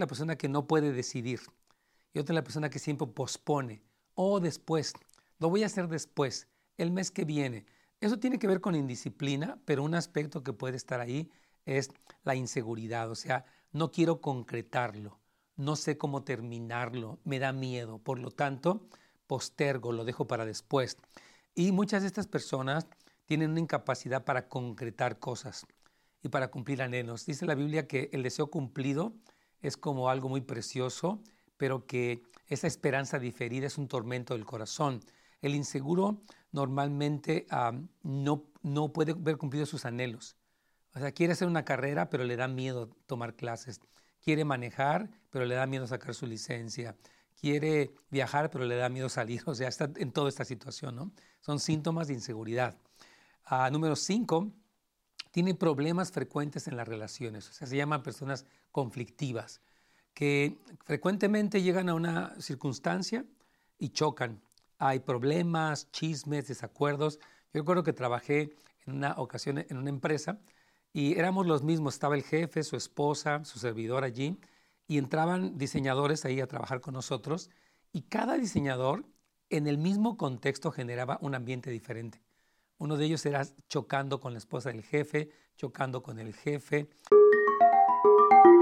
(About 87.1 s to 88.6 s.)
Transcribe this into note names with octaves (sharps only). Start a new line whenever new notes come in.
G#4
A#6
C#6
F5
G5
B5
G#4
D6
G5
F4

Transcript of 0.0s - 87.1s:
la persona que no puede decidir y otra es la persona que siempre pospone. O después, lo voy a hacer después, el mes que viene. Eso tiene que ver con indisciplina, pero un aspecto que puede estar ahí es la inseguridad. O sea, no quiero concretarlo, no sé cómo terminarlo, me da miedo. Por lo tanto, postergo, lo dejo para después. Y muchas de estas personas tienen una incapacidad para concretar cosas y para cumplir anhelos. Dice la Biblia que el deseo cumplido es como algo muy precioso, pero que esa esperanza diferida es un tormento del corazón. El inseguro normalmente no, no puede ver cumplidos sus anhelos. O sea, quiere hacer una carrera, pero le da miedo tomar clases. Quiere manejar, pero le da miedo sacar su licencia. Quiere viajar, pero le da miedo salir. O sea, está en toda esta situación, ¿no? Son síntomas de inseguridad. Ah, número cinco, tiene problemas frecuentes en las relaciones, o sea, se llaman personas conflictivas, que frecuentemente llegan a una circunstancia y chocan. Hay problemas, chismes, desacuerdos. Yo recuerdo que trabajé en una ocasión en una empresa y éramos los mismos, estaba el jefe, su esposa, su servidor allí, y entraban diseñadores ahí a trabajar con nosotros, y cada diseñador en el mismo contexto generaba un ambiente diferente. Uno de ellos era chocando con la esposa del jefe, chocando con el jefe.